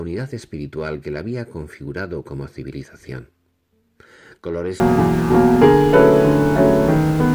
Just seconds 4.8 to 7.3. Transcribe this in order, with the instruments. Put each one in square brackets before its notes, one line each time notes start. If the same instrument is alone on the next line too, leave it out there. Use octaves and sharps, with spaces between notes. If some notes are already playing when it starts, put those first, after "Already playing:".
Already playing: [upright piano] E2 B2 F#3 A#3
E2
B2 F#3 A#3
D3 G#4 A#4
F#3 A3 C#4 E4 A4 B4
D3
F#3 A3 C#4 E4
D#3
B3